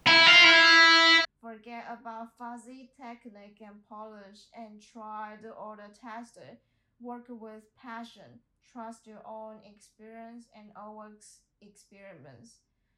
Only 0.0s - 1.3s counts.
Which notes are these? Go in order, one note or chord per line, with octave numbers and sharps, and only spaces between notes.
E4
F4
E4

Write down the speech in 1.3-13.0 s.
Forget about fuzzy technique and polish, and try the order tested. Work with passion. Trust your own experience and always experiments."